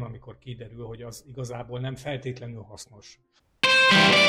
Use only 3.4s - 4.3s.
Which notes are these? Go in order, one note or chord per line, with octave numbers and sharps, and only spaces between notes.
C5
E3 G3
D5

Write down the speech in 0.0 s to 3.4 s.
amikor kiderül, hogy az igazából nem feltétlenül hasznos.